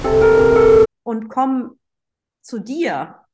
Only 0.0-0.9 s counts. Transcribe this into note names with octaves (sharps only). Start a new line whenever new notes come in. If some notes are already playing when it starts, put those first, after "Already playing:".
C3 A4
A#4
C3 A#4
A4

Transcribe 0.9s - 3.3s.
und komm zu dir.